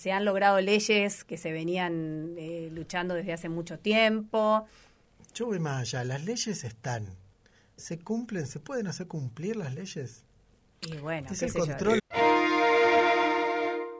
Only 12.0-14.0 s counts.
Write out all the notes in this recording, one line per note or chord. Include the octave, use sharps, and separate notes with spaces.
D#4 F4 A#4 F5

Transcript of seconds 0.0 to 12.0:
se han logrado leyes que se venían eh, luchando desde hace mucho tiempo. Yo voy más allá, las leyes están, se cumplen, se pueden hacer cumplir las leyes. Y bueno, Es el control